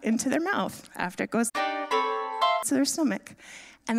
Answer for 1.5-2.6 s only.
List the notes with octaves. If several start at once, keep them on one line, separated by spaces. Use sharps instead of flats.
D4 D#4 G4 D5
C4 A4 C#5 B5
E5 F5 C6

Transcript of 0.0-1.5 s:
into their mouth after it goes